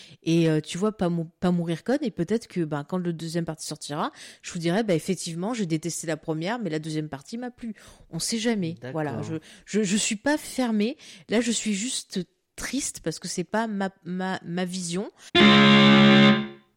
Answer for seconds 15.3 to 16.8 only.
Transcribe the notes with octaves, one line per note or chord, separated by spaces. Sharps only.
G#3 F4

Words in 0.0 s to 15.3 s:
et euh, tu vois pas mou- pas mourir conne et peut-être que ben quand le deuxième partie sortira, je vous dirai bah effectivement j'ai détesté la première mais la deuxième partie m'a plu. On sait jamais. Voilà, je je je suis pas fermée. Là, je suis juste triste parce que c'est pas ma, ma, ma vision,